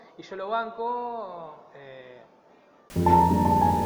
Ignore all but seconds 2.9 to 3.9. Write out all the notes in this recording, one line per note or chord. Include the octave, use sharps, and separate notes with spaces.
F2
A5
A#5
D3 G3 A#3 A#5
A5
G#5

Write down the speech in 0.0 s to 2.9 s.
Y yo lo banco. eh,